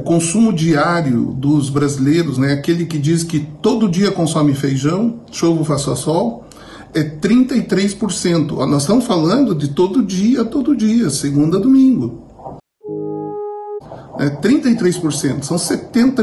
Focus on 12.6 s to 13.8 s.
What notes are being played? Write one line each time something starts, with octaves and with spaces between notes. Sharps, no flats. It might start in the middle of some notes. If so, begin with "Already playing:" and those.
G#2 D#3 G#4